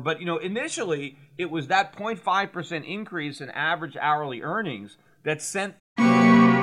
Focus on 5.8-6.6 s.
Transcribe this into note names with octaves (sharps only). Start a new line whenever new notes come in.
C3 F#3 A#3 G4 B4 C#6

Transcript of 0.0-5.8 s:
But, you know, initially it was that 0.5% increase in average hourly earnings that sent